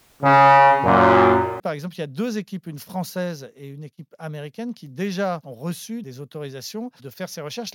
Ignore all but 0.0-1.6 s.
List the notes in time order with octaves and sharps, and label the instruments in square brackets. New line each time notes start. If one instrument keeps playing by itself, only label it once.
[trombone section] C#3
F#2 A#2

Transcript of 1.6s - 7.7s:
Par exemple, il y a deux équipes, une française et une équipe américaine, qui déjà ont reçu des autorisations de faire ces recherches.